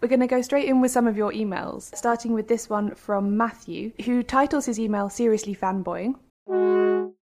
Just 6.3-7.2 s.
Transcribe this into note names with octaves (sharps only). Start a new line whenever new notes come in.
G#3 F#4